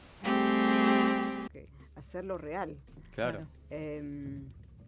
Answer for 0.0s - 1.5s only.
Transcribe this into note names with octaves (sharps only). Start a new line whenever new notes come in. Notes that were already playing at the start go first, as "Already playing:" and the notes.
G3 A3 C4 G4 G#4